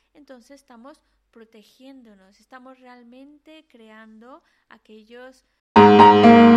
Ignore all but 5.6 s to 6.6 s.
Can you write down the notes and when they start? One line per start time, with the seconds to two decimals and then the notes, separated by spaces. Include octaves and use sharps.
5.76 G#2 A#5
5.99 G#2 A#5
6.23 A#3